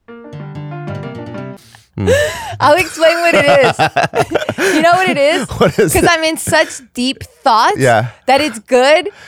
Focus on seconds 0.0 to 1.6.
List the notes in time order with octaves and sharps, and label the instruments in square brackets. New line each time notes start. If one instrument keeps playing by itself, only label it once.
[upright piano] A#3
D4
[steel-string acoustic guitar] D3
[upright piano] G3
[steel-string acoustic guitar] D3 [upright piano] D4
[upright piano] F4
[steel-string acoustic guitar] G#2 [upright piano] G3
[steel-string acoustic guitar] A#2
[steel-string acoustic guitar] C3 [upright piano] A#3
[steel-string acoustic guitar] A#2
[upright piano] D4
[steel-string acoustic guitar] A#2
[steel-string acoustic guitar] C3 [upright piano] G3